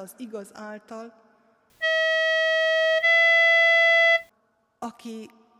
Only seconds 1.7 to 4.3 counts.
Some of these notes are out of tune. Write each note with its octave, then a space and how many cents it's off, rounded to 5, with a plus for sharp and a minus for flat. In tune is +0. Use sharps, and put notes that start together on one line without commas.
E5 -45
E5 +25